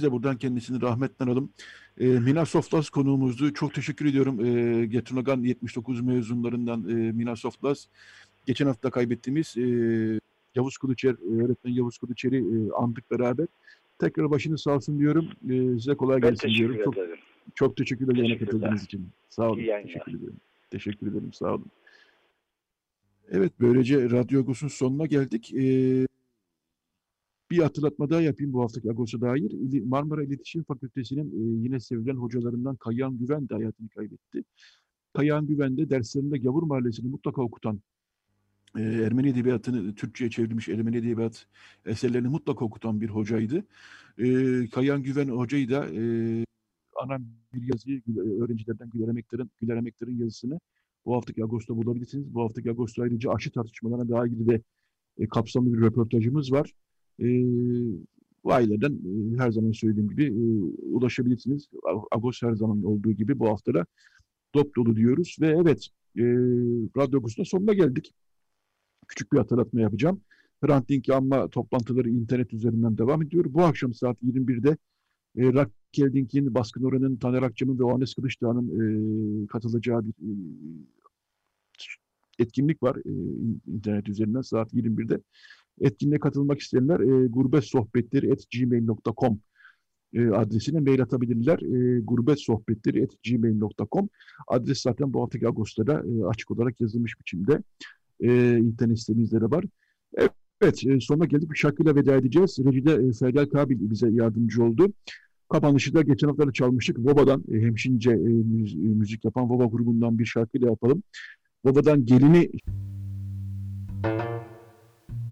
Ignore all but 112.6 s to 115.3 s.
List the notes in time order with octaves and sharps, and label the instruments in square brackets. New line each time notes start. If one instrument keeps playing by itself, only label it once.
[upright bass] G2
G2
A2
A#2
A#2